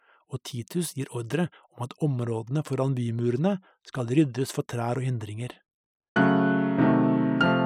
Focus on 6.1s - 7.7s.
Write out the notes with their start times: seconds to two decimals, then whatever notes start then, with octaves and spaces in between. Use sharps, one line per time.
6.16 C#3 F#3 A3 F#6
6.78 C3 D#3 F#3 A3
7.40 C3 F3 A3 F6